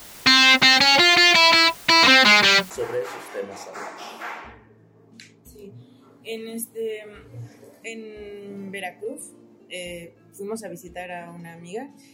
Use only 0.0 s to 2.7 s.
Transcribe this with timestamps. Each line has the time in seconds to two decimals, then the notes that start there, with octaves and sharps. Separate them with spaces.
0.27 C4
0.63 C4
0.81 C#4
0.99 F4
1.17 F4
1.36 E4
1.53 E4
1.89 E4
2.03 A#3
2.08 C4
2.26 G#3
2.44 G3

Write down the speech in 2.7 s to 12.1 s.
Sobre esos temas hablamos. Sí, en, este, en Veracruz eh, fuimos a visitar a una amiga